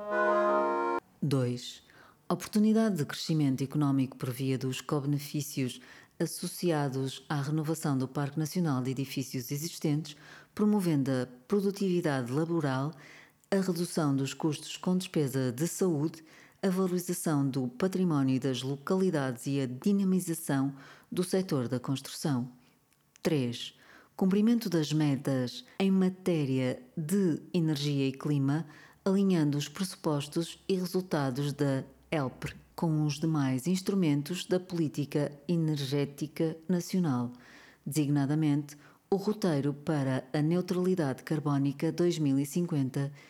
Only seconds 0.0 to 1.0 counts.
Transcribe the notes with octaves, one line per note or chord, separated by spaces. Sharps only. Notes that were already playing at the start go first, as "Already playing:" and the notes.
Already playing: G#3
F4 B4
A#4
G#4
C#4 A#4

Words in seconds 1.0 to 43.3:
2. Oportunidade de crescimento económico por via dos co-benefícios associados à renovação do Parque Nacional de Edifícios existentes, promovendo a produtividade laboral, a redução dos custos com despesa de saúde, a valorização do património das localidades e a dinamização do setor da construção. 3 cumprimento das metas em matéria de energia e clima, alinhando os pressupostos e resultados da ELPR com os demais instrumentos da Política Energética Nacional, designadamente o roteiro para a neutralidade carbónica 2050